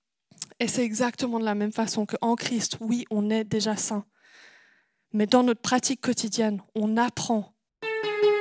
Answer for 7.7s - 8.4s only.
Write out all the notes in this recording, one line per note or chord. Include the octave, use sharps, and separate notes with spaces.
A4
G#4
G#4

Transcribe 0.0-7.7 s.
Et c'est exactement de la même façon qu'en Christ, oui, on est déjà saint. Mais dans notre pratique quotidienne, on apprend